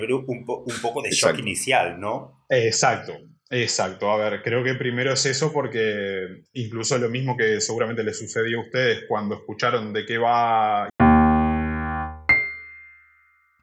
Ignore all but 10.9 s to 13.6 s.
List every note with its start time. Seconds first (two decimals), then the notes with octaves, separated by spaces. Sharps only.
11.00 D#2
12.29 C7